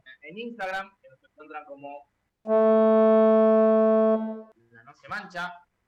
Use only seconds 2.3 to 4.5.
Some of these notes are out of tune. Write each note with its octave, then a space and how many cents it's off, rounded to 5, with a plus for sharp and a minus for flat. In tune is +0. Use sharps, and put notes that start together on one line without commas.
A3 +0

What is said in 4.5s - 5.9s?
La No Se Mancha.